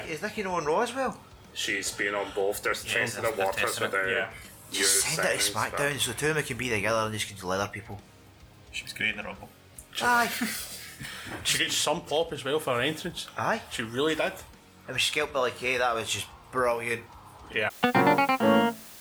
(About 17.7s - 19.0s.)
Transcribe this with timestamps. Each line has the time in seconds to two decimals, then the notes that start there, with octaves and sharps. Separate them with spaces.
17.84 B3
17.95 C#3 F#3 A#3 C4 C#4 F4
18.07 D4
18.18 C#4
18.29 C4
18.40 A2 E3 A3 A#3 C#4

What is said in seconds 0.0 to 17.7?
Nick, is Nikki on Raw as well? She's been on both. There's Yeah, testing they're- the they're waters testing with it. their Yeah. new Just send it to SmackDown so the two of them can be together and just can kill other people. She was great in the Rumble. Aye. She gets some pop as well for her entrance. Aye. She really did. I mean, she killed Billie Kay, that was just brilliant. Yeah.